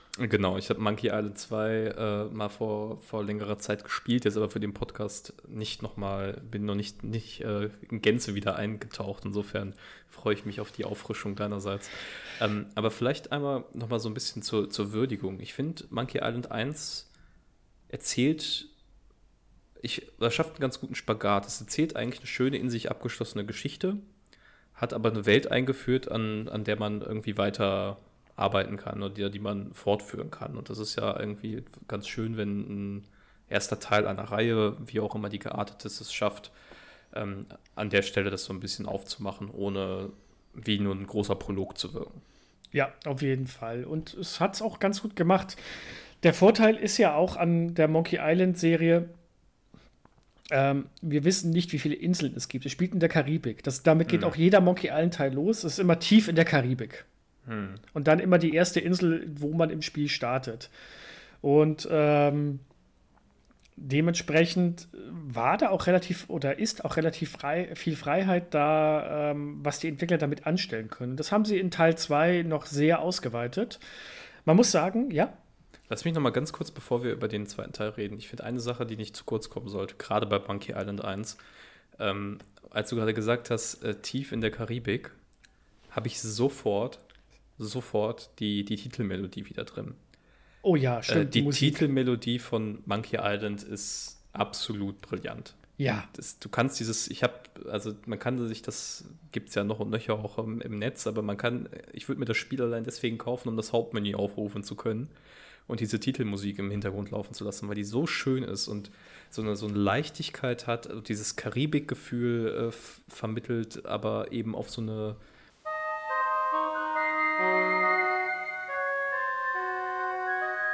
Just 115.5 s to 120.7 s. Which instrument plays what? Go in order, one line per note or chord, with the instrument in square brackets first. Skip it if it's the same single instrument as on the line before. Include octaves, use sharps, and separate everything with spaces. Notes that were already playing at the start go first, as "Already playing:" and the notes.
[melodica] D#5 [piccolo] A5
[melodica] C5
[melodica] D#4 [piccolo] C#6
[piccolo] F#6
[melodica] D#5 [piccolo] C7
[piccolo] C7
[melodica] F#3
F#4
F#5
C#5
[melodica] C5 [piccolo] A6
[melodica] F#4
F#5
[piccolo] G#6
[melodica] D#5
[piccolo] G#6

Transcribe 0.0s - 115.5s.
Genau, ich habe Monkey Island 2 äh, mal vor, vor längerer Zeit gespielt, jetzt aber für den Podcast nicht nochmal, bin noch nicht, nicht äh, in Gänze wieder eingetaucht. Insofern freue ich mich auf die Auffrischung deinerseits. Ähm, aber vielleicht einmal nochmal so ein bisschen zur, zur Würdigung. Ich finde, Monkey Island 1 erzählt ich, das schafft einen ganz guten Spagat. Es erzählt eigentlich eine schöne, in sich abgeschlossene Geschichte, hat aber eine Welt eingeführt, an, an der man irgendwie weiter arbeiten kann und die, die man fortführen kann. Und das ist ja irgendwie ganz schön, wenn ein erster Teil einer Reihe, wie auch immer die geartet ist, es schafft, ähm, an der Stelle das so ein bisschen aufzumachen, ohne wie nur ein großer Prolog zu wirken. Ja, auf jeden Fall. Und es hat es auch ganz gut gemacht. Der Vorteil ist ja auch an der Monkey Island Serie, ähm, wir wissen nicht, wie viele Inseln es gibt. Es spielt in der Karibik. Das, damit geht hm. auch jeder Monkey Island-Teil los. Es ist immer tief in der Karibik. Hm. Und dann immer die erste Insel, wo man im Spiel startet. Und ähm, dementsprechend war da auch relativ oder ist auch relativ frei, viel Freiheit da, ähm, was die Entwickler damit anstellen können. Das haben sie in Teil 2 noch sehr ausgeweitet. Man muss sagen, ja, Lass mich noch mal ganz kurz, bevor wir über den zweiten Teil reden. Ich finde eine Sache, die nicht zu kurz kommen sollte, gerade bei Monkey Island 1. Ähm, als du gerade gesagt hast, äh, tief in der Karibik, habe ich sofort, sofort die, die Titelmelodie wieder drin. Oh ja, stimmt. Äh, die, die Titelmelodie von Monkey Island ist absolut brillant. Ja. Das, du kannst dieses, ich habe, also man kann sich das, gibt es ja noch und nöcher auch im, im Netz, aber man kann, ich würde mir das Spiel allein deswegen kaufen, um das Hauptmenü aufrufen zu können und diese Titelmusik im Hintergrund laufen zu lassen, weil die so schön ist und so eine, so eine Leichtigkeit hat, also dieses Karibikgefühl äh, vermittelt, aber eben auf so eine,